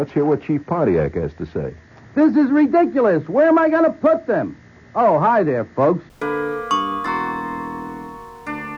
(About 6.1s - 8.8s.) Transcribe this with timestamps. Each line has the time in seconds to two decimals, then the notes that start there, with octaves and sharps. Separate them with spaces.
6.21 D3 A#3 A4 B4
6.71 G2 C#6 D#6
7.05 E1 F#4 A#5 C6 E6 A6
8.46 D2 D4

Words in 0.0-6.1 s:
Let's hear what Chief Pontiac has to say. This is ridiculous. Where am I going to put them? Oh, hi there, folks.